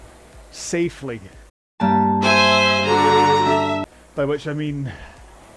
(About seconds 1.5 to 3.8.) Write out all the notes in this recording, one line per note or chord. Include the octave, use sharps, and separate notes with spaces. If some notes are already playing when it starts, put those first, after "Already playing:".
G2 A#3 A5
C5 E5 G#5
D3 F#4 A#5
D4 E5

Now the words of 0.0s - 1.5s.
safely,